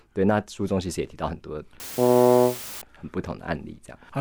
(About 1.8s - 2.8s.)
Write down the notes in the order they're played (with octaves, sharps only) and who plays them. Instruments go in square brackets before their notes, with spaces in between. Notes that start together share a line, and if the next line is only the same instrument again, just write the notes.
[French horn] B2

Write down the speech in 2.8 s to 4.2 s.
很不同的案例，这样好。